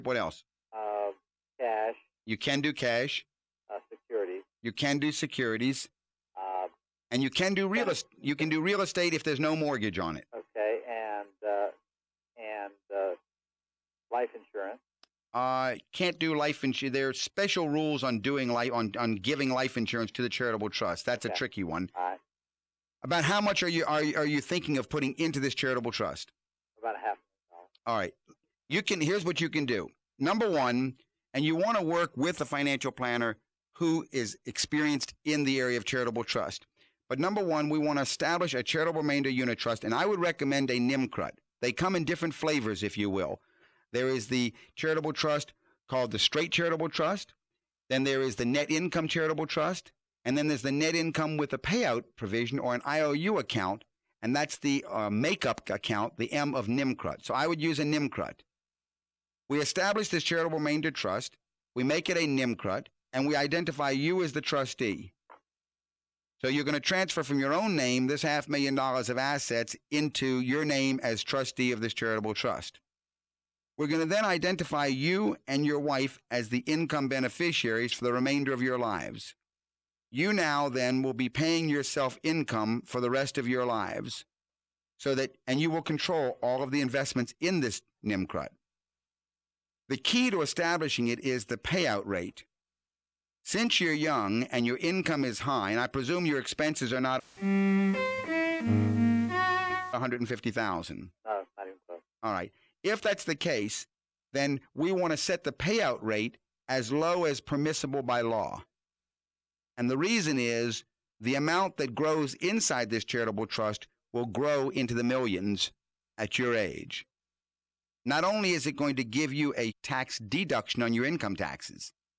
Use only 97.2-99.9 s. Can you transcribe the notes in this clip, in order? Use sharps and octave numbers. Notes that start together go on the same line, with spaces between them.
G3
C5
E4
G#2 A#3
A#3
F#4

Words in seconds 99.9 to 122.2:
150,000. No, not even close. All right. If that's the case, then we want to set the payout rate as low as permissible by law. And the reason is the amount that grows inside this charitable trust will grow into the millions at your age. Not only is it going to give you a tax deduction on your income taxes,